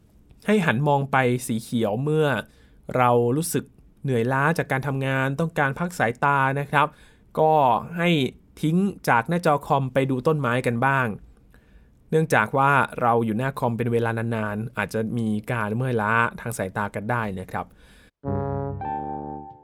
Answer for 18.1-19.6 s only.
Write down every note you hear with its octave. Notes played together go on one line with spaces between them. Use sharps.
C#2 G2 C#3
D2 G5 A5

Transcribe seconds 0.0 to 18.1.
ให้หันมองไปสีเขียวเมื่อเรารู้สึกเหนื่อยล้าจากการทำงานต้องการพักสายตานะครับก็ให้ทิ้งจากหน้าจอคอมไปดูต้นไม้กันบ้างเนื่องจากว่าเราอยู่หน้าคอมเป็นเวลานานๆ อาจจะมีการเมื่อยล้าทางสายตากันได้นะครับ